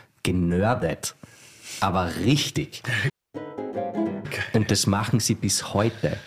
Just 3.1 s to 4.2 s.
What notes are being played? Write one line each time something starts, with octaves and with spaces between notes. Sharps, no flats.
D3 D#4 B4
C4 D#4 F#4 G#4
G2 G3 G4 C5 C#5 F5
F3 G#3 D4 E4
G2 C3 D#3 F#3 G3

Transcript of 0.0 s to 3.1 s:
genördet. Aber richtig.